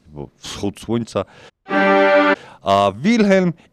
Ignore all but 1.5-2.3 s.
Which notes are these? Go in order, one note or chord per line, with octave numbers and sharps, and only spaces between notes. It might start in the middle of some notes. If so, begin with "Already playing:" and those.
G3 D4 G4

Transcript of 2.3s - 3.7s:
A Wilhelm